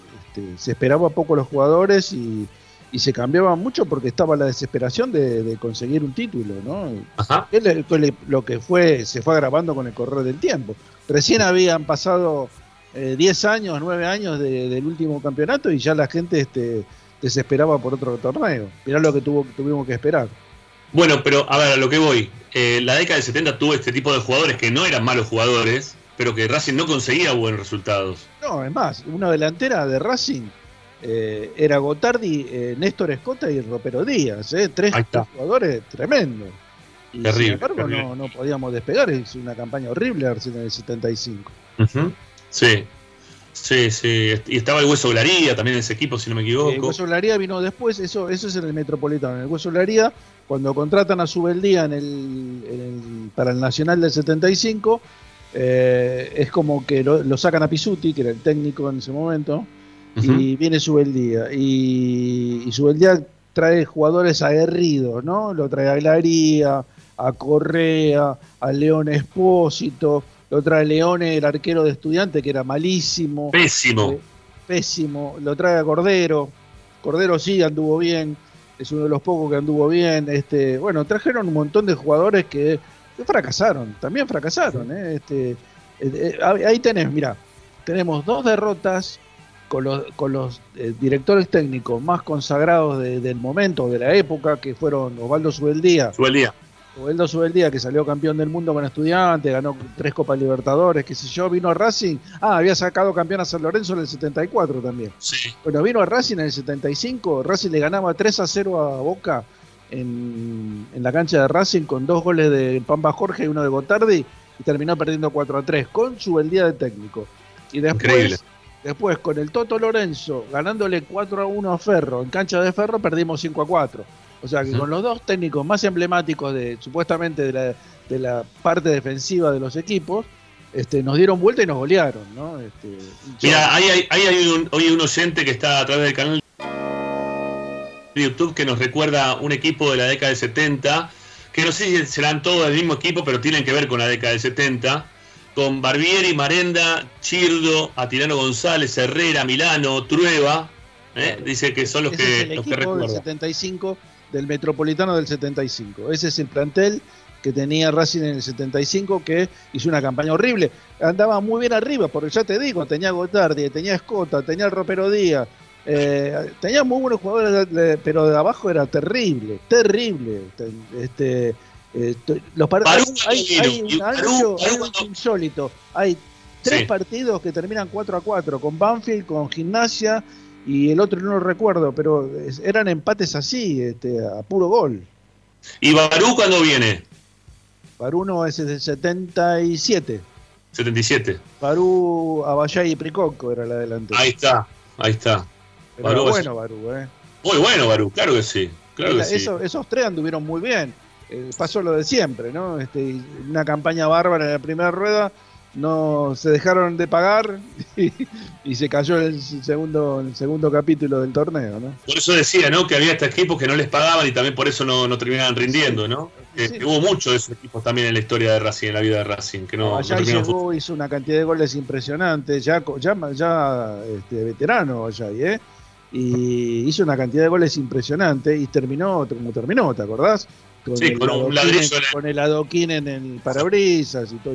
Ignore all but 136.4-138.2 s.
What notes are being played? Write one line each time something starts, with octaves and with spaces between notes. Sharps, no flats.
C#2 A#3 D4 D#5 B5